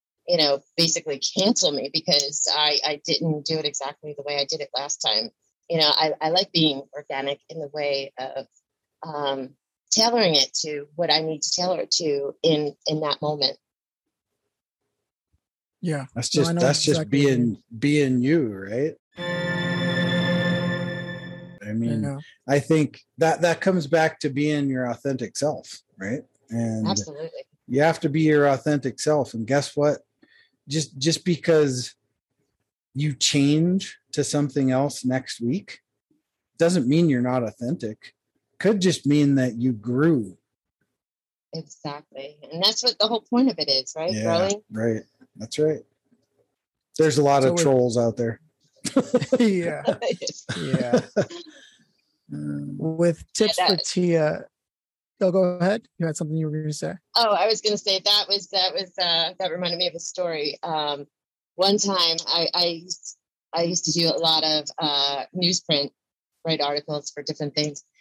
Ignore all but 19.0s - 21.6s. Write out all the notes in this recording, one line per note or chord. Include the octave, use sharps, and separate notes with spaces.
A#1 A2 C3 D#3 F3 A6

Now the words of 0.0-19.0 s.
you know basically cancel me because i i didn't do it exactly the way i did it last time you know i, I like being organic in the way of um, tailoring it to what I need to tailor it to in in that moment. Yeah, that's just no, that's exactly just being being you, right?